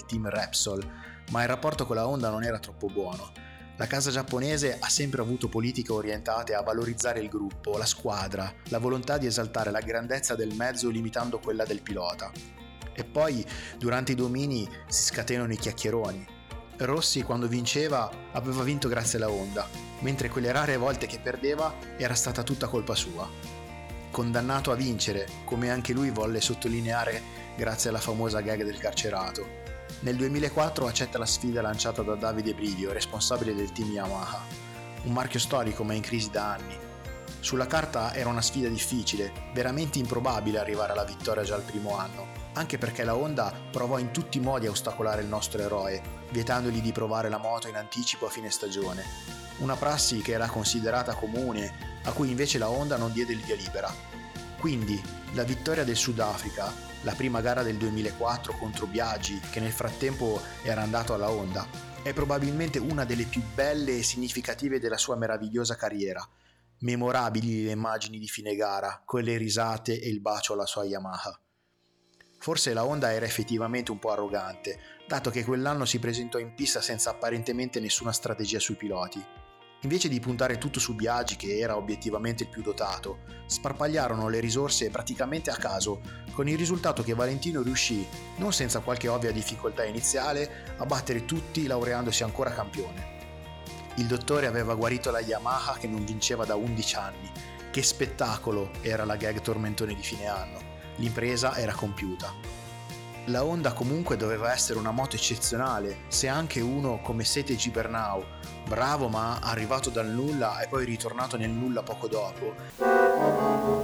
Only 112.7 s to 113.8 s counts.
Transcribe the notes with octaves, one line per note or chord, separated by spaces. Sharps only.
A#3 B3 F#4 G4 B4 C5
D3 G#3 B3 D#4
C#3 A3 G#4
E2 C#3 A3